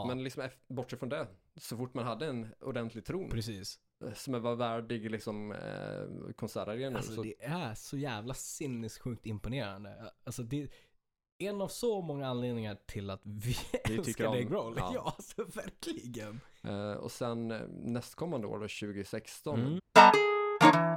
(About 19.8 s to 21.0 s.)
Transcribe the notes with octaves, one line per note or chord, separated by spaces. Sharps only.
G3 B3 A4 D#5 A5 A#5
G#4
F3 A#3 D#4 C#5
E3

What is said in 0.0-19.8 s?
Men liksom bortsett från det, så fort man hade en ordentlig tron Precis. Som var värdig liksom eh, konsertarenan. Alltså så, det är så jävla sinnessjukt imponerande. Alltså det en av så många anledningar till att vi, Vi älskar Dave Grohl. Ja. ja. alltså verkligen. eh, och sen eh, nästkommande år, då, 2016, Mm.